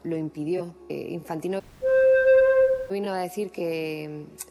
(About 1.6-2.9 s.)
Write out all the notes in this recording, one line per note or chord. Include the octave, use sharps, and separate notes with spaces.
C5